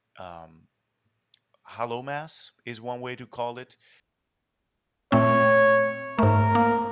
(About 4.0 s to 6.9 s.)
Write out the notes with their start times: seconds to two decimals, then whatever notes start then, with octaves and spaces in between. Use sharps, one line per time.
5.12 A#2 A3 C4 C#5
6.19 G#2 A3 A#4
6.55 A#3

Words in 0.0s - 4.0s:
um, Hallow Mass is one way to call it,